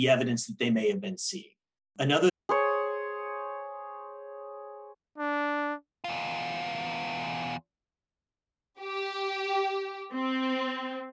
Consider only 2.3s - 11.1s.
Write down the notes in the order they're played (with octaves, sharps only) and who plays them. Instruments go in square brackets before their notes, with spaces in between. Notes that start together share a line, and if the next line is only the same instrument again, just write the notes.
[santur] G#4 C5 C#5
[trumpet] D4
[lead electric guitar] E2 F4
[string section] G4
C4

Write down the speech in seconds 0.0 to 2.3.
the evidence that they may have been seeing Another